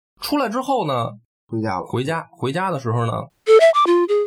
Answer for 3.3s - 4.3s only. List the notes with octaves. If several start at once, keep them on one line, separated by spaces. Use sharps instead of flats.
A4
E5
D6
F4
G#4